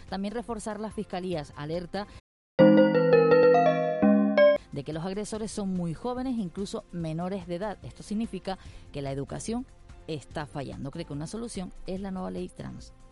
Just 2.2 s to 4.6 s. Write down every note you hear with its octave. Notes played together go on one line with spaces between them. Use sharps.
E3 G#3 C4 D#4 C5
C5
B4
A#4
B4
B4
F5
D#5
G#3 C#4
D5